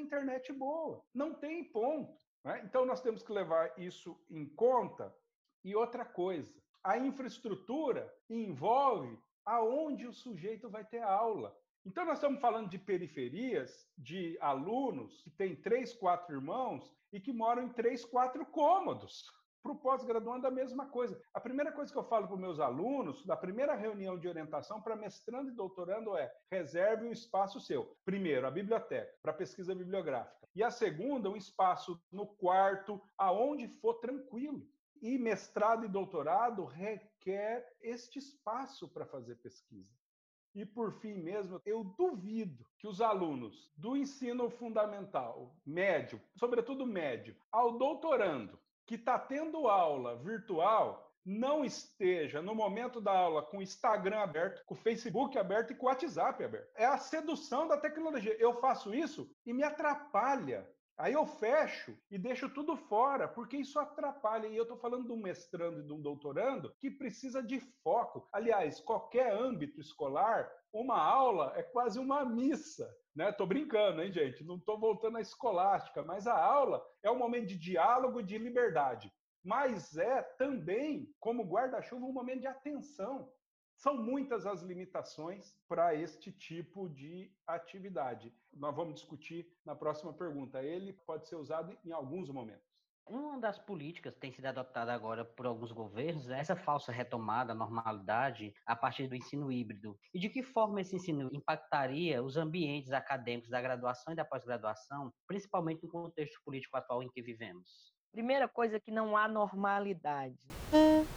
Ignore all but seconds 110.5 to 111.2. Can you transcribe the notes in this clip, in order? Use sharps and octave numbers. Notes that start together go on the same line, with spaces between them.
D#4